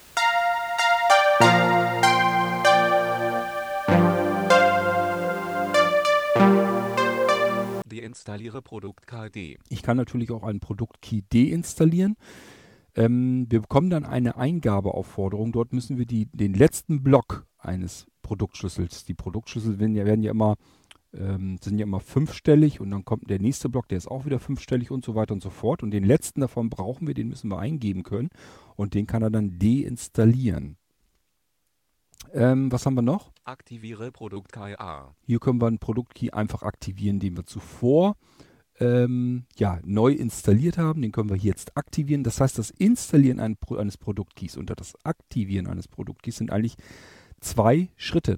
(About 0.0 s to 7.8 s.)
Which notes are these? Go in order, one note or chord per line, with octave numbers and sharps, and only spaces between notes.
F5 A#5
F5 A#5
D5 G5
A#2 F3 F5 A#5
G5 C6
D5 G5
G2 F3
C5 F5
D5
D5
A#2 G3
C5
D5